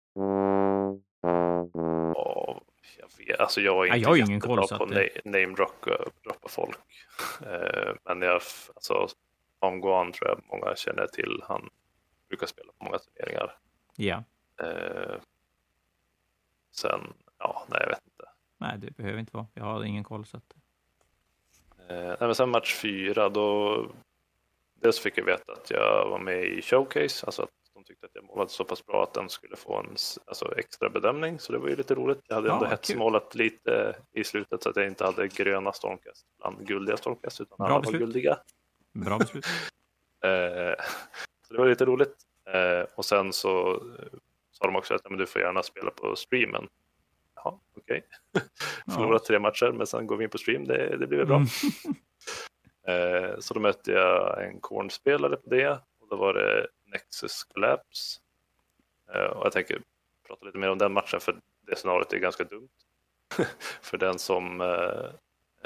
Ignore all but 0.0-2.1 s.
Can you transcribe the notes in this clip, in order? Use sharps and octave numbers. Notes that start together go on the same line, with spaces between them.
G2
F2
E2